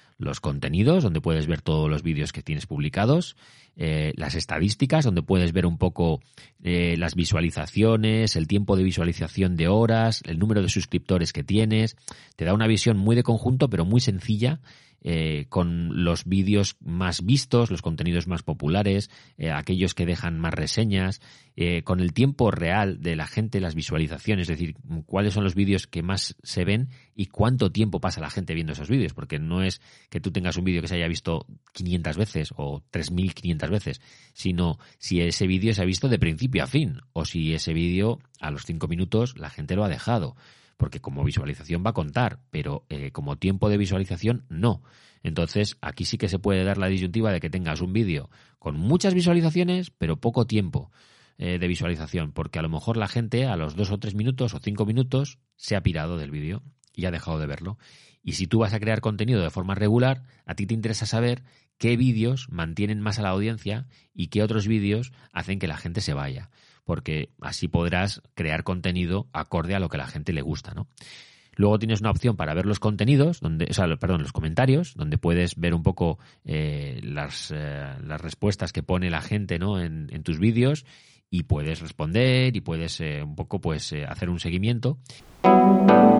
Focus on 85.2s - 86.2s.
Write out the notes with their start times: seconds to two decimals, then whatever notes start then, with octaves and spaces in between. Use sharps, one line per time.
85.44 F#3 G3 B3 E4
85.66 G3
85.88 A2 G3 A3 B3 D4
86.03 A3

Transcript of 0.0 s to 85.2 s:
los contenidos, donde puedes ver todos los vídeos que tienes publicados, eh, las estadísticas, donde puedes ver un poco eh, las visualizaciones, el tiempo de visualización de horas, el número de suscriptores que tienes. Te da una visión muy de conjunto, pero muy sencilla eh, con los vídeos más vistos, los contenidos más populares, eh, aquellos que dejan más reseñas, eh, con el tiempo real de la gente, las visualizaciones, es decir, cuáles son los vídeos que más se ven y cuánto tiempo pasa la gente viendo esos vídeos, porque no es que tú tengas un vídeo que se haya visto 500 veces o 3.500 veces, sino si ese vídeo se ha visto de principio a fin o si ese vídeo a los 5 minutos la gente lo ha dejado porque como visualización va a contar, pero eh, como tiempo de visualización no. Entonces, aquí sí que se puede dar la disyuntiva de que tengas un vídeo con muchas visualizaciones, pero poco tiempo eh, de visualización, porque a lo mejor la gente a los dos o tres minutos o cinco minutos se ha pirado del vídeo y ha dejado de verlo. Y si tú vas a crear contenido de forma regular, a ti te interesa saber qué vídeos mantienen más a la audiencia y qué otros vídeos hacen que la gente se vaya porque así podrás crear contenido acorde a lo que la gente le gusta, ¿no? Luego tienes una opción para ver los contenidos, donde, o sea, perdón, los comentarios, donde puedes ver un poco eh, las, eh, las respuestas que pone la gente, ¿no? En, en tus vídeos y puedes responder y puedes eh, un poco pues hacer un seguimiento